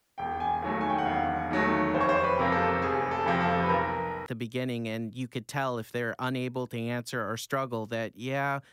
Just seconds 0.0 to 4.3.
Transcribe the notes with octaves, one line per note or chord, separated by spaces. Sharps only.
E1 G5
G#5
D#2 D#3 F#3 A3
G#5
G5
F#5
E1 F5
D#2 D#3 F#3 A3
F1 C5
C#5
C5
B4
F2 C3 F3 A#4
A4
F1 G#4
A4
F2 C3 F3
A4
B4
B1 A#4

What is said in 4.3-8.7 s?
the beginning and you could tell if they're unable to answer or struggle that yeah